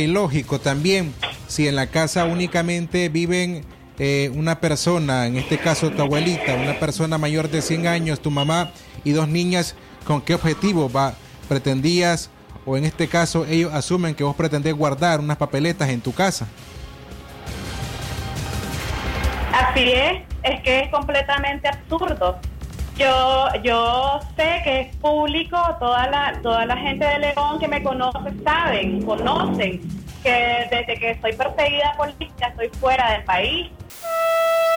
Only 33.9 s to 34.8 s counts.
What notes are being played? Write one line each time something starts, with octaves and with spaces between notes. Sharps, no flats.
E5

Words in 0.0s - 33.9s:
ilógico también si en la casa únicamente viven eh, una persona, en este caso tu abuelita, una persona mayor de 100 años, tu mamá y dos niñas, ¿con qué objetivo va? pretendías o en este caso ellos asumen que vos pretendés guardar unas papeletas en tu casa? Así es, es que es completamente absurdo. Yo, yo sé que es público, toda la, toda la gente de León que me conoce saben, conocen que desde que estoy perseguida política estoy fuera del país.